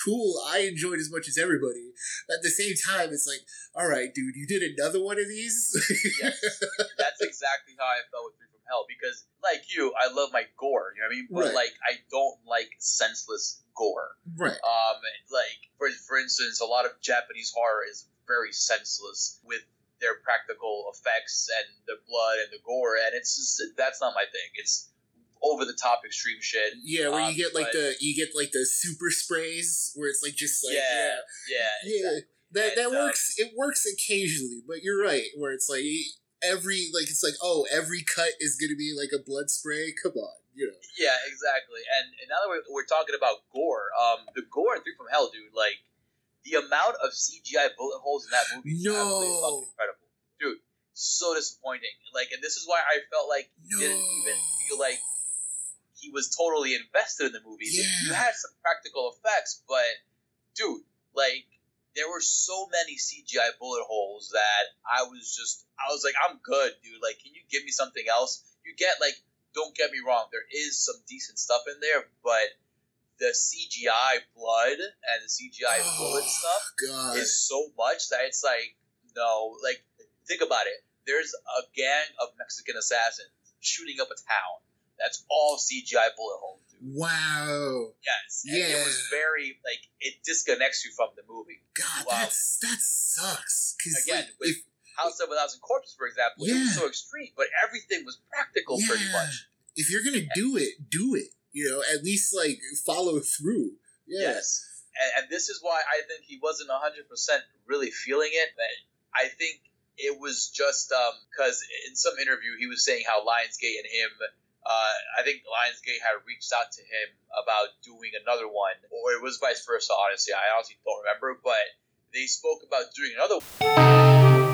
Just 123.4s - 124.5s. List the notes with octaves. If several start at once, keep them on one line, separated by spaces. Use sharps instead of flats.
A4 F#5
C3 D#4
G4